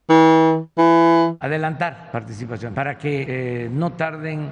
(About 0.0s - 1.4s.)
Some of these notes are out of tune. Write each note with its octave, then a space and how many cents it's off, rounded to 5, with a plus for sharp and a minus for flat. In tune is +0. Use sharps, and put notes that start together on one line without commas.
E3 -40
E3 +20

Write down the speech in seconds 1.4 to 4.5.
adelantar participación para que eh, no tarden